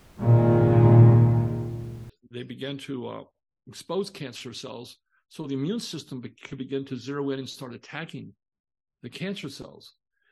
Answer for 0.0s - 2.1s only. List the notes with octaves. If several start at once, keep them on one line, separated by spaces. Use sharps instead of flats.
G#1 C#2 A#2 D#3 G#3 A#3